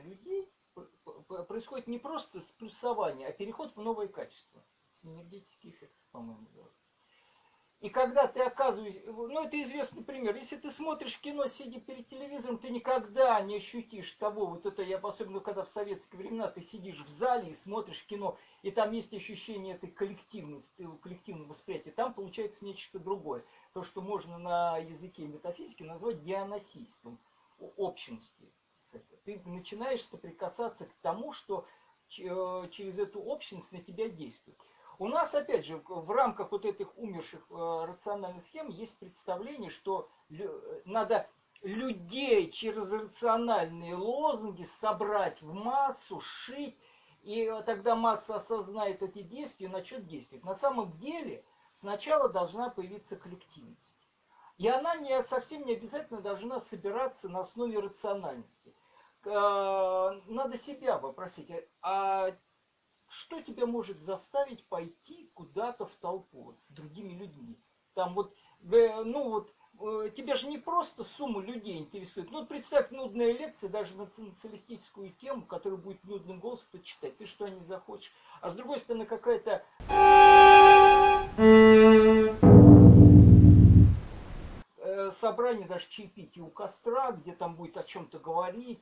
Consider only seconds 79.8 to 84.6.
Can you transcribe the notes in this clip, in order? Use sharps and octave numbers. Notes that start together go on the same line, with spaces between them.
G4 G#5
A3
A#1 E2 G2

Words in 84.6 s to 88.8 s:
э, собрание, даже чаепитие у костра, где там будет о чем-то говорить,